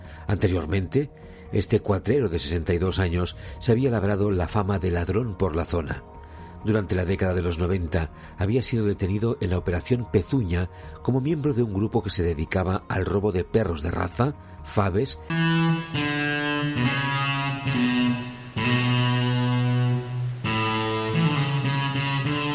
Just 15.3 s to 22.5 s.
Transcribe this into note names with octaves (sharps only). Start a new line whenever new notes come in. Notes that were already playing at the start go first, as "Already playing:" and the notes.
Already playing: E3
D3
B2
C#3
C#3
B2
A2
B2
A2
E3
D3
C#3
C#3
C#3
D3